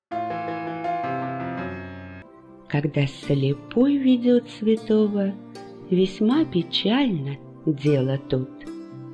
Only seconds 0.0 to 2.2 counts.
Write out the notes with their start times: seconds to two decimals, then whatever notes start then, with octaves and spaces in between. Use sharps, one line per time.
0.11 A2 F4
0.30 E3
0.48 E3
0.67 E3
0.84 E3 F4
1.03 C3
1.22 C3
1.40 F2
1.57 F#2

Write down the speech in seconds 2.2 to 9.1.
Когда слепой ведет святого, весьма печально дело тут.